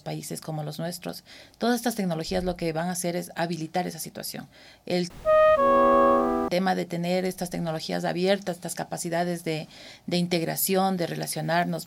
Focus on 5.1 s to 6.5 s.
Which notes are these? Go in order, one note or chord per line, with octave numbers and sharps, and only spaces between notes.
D#5
B3 E4 G4 C#5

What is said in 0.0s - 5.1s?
países como los nuestros. Todas estas tecnologías lo que van a hacer es habilitar esa situación. El